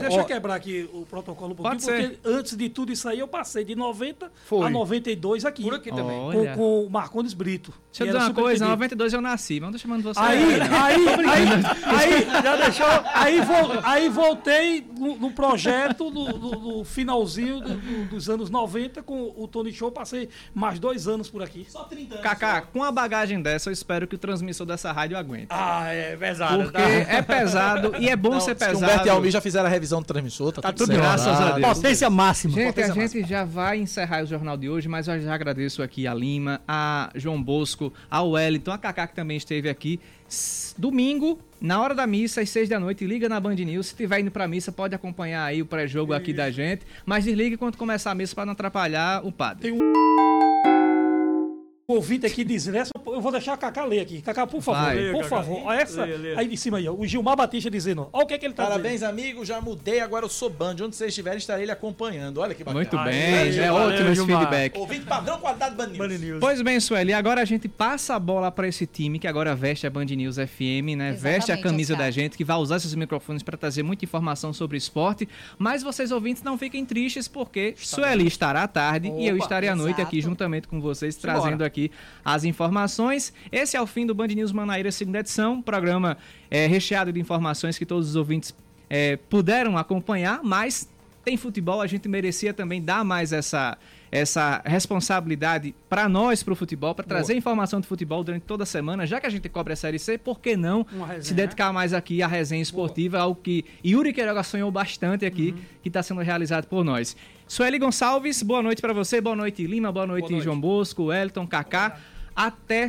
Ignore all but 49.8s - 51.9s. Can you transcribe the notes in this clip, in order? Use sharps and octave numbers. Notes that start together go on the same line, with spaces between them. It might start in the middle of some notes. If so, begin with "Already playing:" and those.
Already playing: D#4 A4
B5
G5
G5
C4 D#4 F#4 F#5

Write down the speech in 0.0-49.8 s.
Ó, deixa ó. eu quebrar aqui o protocolo um Pode pouquinho, porque antes de tudo isso aí eu passei de 90 Foi. a 92 aqui. Por aqui também. Olha. Com, com o Marcondes Brito. Deixa eu dizer uma coisa, em superintendente. 92 eu nasci, mas não tô chamando você. Aí, aí, aí, aí, já deixou. Aí, aí voltei no, no projeto no, no- no finalzinho do- do- dos anos 90 com o Tony Show. Passei mais dois anos por aqui. Só 30 anos. Kaká, com a bagagem dessa, eu espero que o transmissor dessa rádio aguente. Ah, é pesado. Porque é pesado e é bom Não, ser pesado. Humberto e Almir já fizeram a revisão do transmissor, tá, Tá tudo tudo certo. graças a Deus. Potência máxima. Gente, a Potência gente já vai encerrar o jornal de hoje, mas eu já agradeço aqui a Lima, a João Bosco, a Wellington, a Kaká que também esteve aqui. Domingo, na hora da missa, às seis da noite, liga na Band News. Se tiver indo pra missa, pode acompanhar aí o pré-jogo aqui da gente. Mas desligue quando começar a missa para não atrapalhar o padre. Tem um